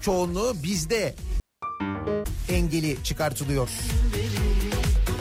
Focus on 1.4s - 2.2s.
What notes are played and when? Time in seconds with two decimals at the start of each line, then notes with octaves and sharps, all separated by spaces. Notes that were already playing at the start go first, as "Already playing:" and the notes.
1.62 D6
1.80 G2
1.95 D#2
2.07 G#3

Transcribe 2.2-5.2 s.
engeli çıkartılıyor.